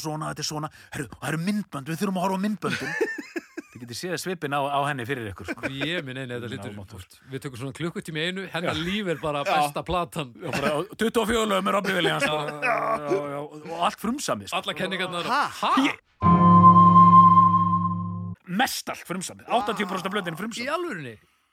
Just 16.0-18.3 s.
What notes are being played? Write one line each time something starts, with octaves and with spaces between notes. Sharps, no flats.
G#2 F3 C6